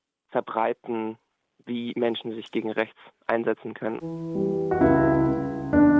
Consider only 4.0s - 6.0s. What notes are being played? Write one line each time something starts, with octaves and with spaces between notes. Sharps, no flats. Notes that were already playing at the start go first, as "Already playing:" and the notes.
Already playing: E3
G3
F#4
C#2 E4
C#2
E2 D4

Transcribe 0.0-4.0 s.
verbreiten, wie Menschen sich gegen rechts einsetzen können.